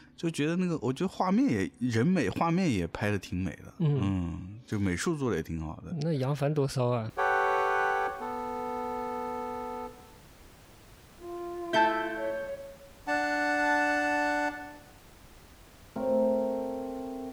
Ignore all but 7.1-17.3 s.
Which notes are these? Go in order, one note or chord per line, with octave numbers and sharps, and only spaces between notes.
G4 A4 B4 C#5 F#5 G5
B3 A4
F4
A3 E4 A5 G6
C#5
D4 F#5 A5
A3 C4 A4 A#4